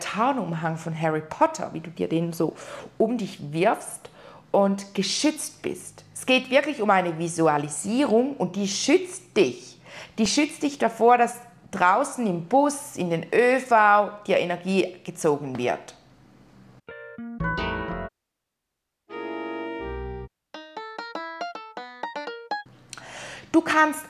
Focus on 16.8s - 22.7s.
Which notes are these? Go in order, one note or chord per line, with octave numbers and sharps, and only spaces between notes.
A#4 C5 D5
A#3
A1 E3 F3 D#4 B4 C#5
A1 F2 G3 A3 D#4 E4 A#4
F1 F3 E5 F5 D#6
A#2 A3 C#4 E4 F4 G#4 A#4
B1 G4
D#4
A4
A#4
E4
F5
A4
B3
A#5
D4
A#4
G#5